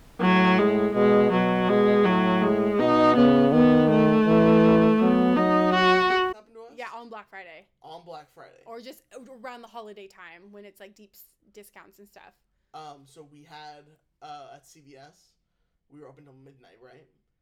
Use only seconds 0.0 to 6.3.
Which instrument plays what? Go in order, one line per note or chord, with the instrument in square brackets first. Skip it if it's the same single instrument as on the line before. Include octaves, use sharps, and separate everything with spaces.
[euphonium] A2 [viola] F#3
[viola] G#3
[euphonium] B2 [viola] G#3
[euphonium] B2 [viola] F#3
[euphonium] B2 [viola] G#3
[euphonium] A2 [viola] F#3
[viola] G#3
[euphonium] B2 [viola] D#4
[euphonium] C#3 [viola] B3
[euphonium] D#3 [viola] B3
[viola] A3
[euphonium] E3
[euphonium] F#3 [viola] B3
[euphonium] F#3 [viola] D#4
[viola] F#4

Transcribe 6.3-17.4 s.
happened to us. Yeah, on Black Friday on Black Friday. or just around the holiday time when it's like deep s- discounts and stuff. Um, so we had uh at CVS, we were open till midnight, right?